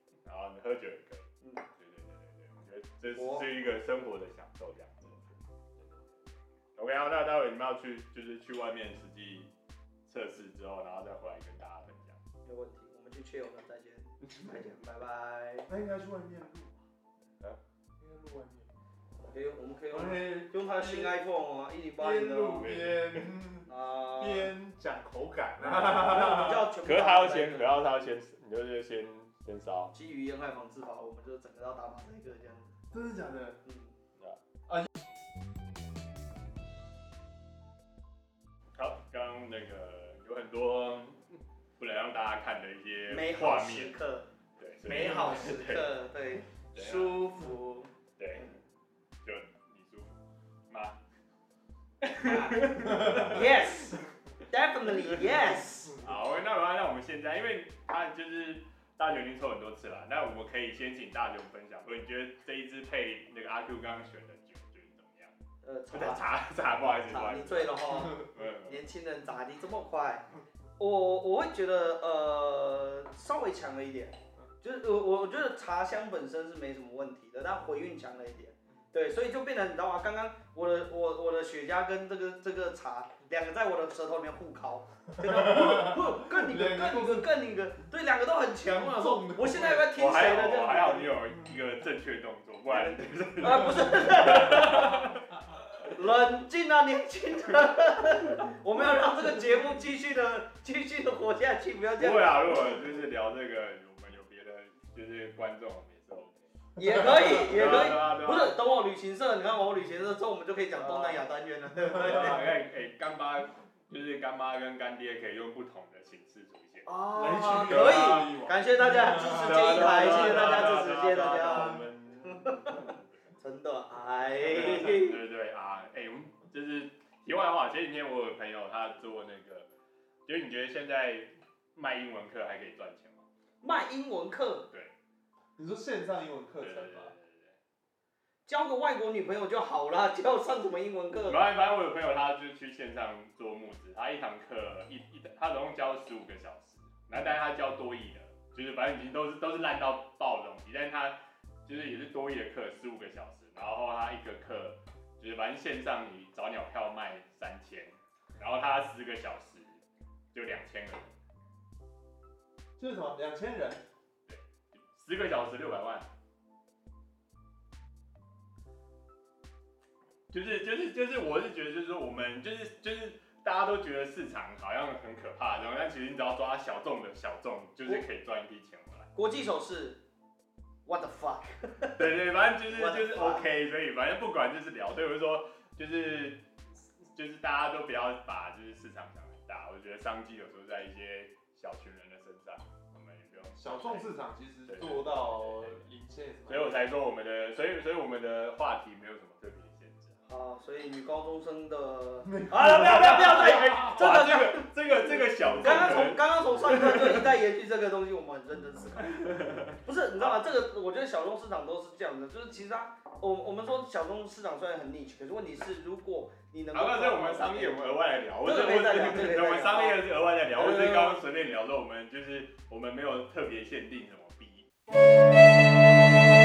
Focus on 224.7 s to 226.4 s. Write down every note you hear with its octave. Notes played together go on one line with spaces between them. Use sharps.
D3 A3 C#5
E5
E5